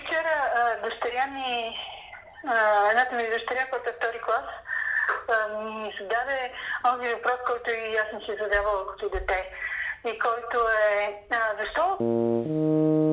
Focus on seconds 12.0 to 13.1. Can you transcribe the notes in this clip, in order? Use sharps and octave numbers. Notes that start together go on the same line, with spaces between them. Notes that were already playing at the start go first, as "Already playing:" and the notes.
Already playing: A#2
D#3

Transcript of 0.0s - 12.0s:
вчера дъщеря ми, едната ми дъщеря, която е втори клас, ми зададе онзи въпрос, който и аз съм си задавала като дете и който е защо